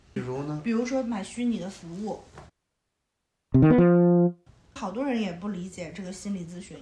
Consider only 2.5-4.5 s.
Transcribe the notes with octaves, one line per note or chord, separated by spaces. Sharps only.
C3
D#3
B3
F3